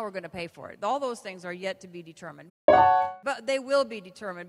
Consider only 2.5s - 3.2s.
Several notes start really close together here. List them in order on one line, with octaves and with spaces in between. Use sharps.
C#5 F#5 A5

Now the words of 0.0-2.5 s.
we're going to pay for it. All those things are yet to be determined,